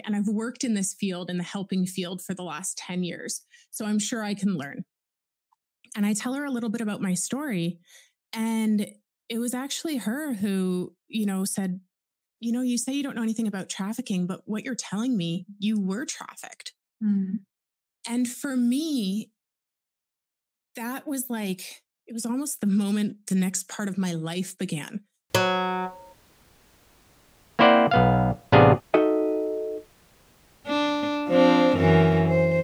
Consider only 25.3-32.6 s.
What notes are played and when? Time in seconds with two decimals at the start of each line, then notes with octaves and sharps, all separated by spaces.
25.35 F#3
27.59 A#3 C4 E4 C5 D5 F#5
27.91 B1 B3 F5
28.52 A1 C3 B3 D4 G#4 F5
28.94 D#4 F#4 A4 D#5 E5
30.67 D4
31.28 F3 C4 D4
31.77 F#2 E3 A#4
32.27 C5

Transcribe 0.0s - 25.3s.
And I've worked in this field, in the helping field for the last 10 years. So I'm sure I can learn. And I tell her a little bit about my story. And it was actually her who, you know, said, you know, you say you don't know anything about trafficking, but what you're telling me, you were trafficked. Mm. And for me, that was like, it was almost the moment the next part of my life began.